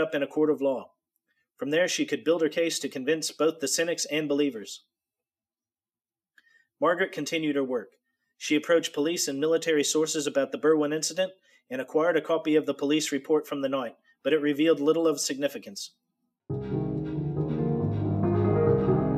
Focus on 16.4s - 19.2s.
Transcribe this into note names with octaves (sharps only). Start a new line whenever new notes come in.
C2 G#4
C3 D#3
D#2
D3 F3
D#2 G#4
A#3
D3 F3 F4
G#1
G2 D#3
G#1 F4
G#4
G#2 D#3 G#4
A#4
C2 G#4
C3 D#3 G#4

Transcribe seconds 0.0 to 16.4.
up in a court of law. From there, she could build her case to convince both the cynics and believers. Margaret continued her work. She approached police and military sources about the Berwyn incident and acquired a copy of the police report from the night, but it revealed little of significance.